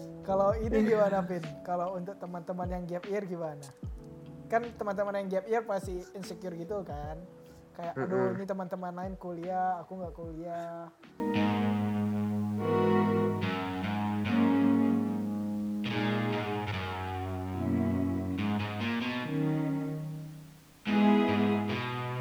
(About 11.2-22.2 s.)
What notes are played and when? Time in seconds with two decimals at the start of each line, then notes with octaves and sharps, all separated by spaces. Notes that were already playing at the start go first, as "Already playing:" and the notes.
Already playing: A#2 G#3 B3 D#4 A#4
11.35 G#2
12.60 E3 G#3 B3 F#4 A#4
13.43 F#2
13.84 G#2
14.26 G#2 F#3 A#3 C#4
15.85 B2
15.90 A#2 G#3 D#4 G#4
16.33 G#2
16.68 G#2
16.73 F#2
17.55 B2 F#3 A#3 C#4 E4
18.38 G#2
18.60 G#2
18.81 A#2
19.01 B2
19.22 D#3 F#3 C#4
20.87 G#2 G#3 B3 E4 G#4
21.28 G#2
21.69 B2